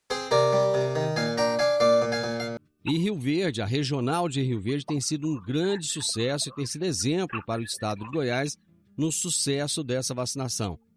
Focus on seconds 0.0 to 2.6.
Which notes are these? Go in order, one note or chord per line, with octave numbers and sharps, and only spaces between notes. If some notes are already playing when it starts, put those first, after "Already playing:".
C4 G#4 C5
C3 A#4 D5
G3
C3
D#3
A#2 F5 G#5
D4 G5 A#5
D4 F5 G#5
A#2 D5 F5
A#2
F5 G#5
A#2
F5